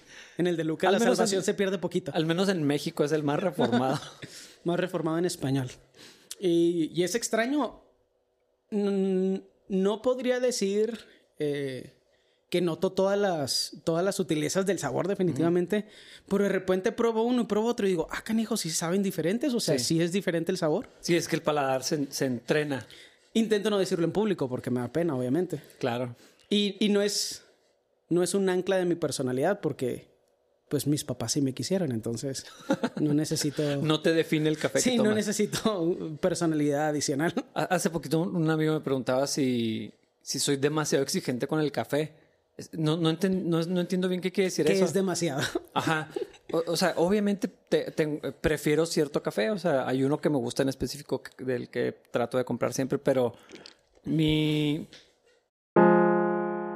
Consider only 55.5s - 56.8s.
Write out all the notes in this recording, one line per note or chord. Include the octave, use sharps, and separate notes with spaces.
F3 G#3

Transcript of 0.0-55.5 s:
En el de Lucas la salvación se pierde poquito. Al menos en México es el más reformado. más reformado en español. Y, es extraño. No podría decir eh, que noto todas las, todas las sutilezas del sabor, definitivamente. Pero de repente pruebo uno y pruebo otro y digo, ah, canijo, si saben diferentes. O sea, sí. es diferente el sabor. Sí, es que el paladar se, se, entrena. Intento no decirlo en público porque me da pena, obviamente. Claro. Y, y no es. No es un ancla de mi personalidad porque pues mis papás sí me quisieron, entonces no necesito... no te define el café. Sí, no necesito personalidad adicional. Hace poquito un amigo me preguntaba si, si soy demasiado exigente con el café. No, no, entiendo bien qué quiere decir eso. es demasiado. Ajá. O, sea, obviamente prefiero cierto café. O sea, hay uno que me gusta en específico del que trato de comprar siempre, pero mi